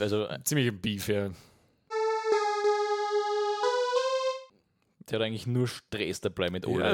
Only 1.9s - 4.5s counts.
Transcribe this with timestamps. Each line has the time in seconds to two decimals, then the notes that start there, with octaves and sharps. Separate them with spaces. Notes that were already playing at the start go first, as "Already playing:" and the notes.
Already playing: A4
2.32 G#4
2.64 G#4
3.63 B4
3.96 C5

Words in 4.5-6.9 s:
der hat eigentlich nur Stress dabei mit Ja, Ola.